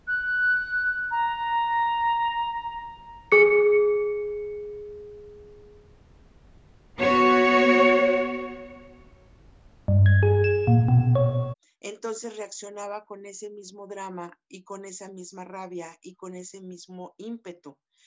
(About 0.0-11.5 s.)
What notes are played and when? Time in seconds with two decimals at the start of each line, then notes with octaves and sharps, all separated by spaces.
0.07 F#6
1.11 A#5
3.32 G#4 C#7
7.00 B3 F#4 C#5
9.88 G2
10.06 G#6
10.23 G#4
10.44 E7
10.67 A#2
10.88 B2
11.15 C#5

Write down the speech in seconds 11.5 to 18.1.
entonces reaccionaba con ese mismo drama y con esa misma rabia y con ese mismo ímpetu.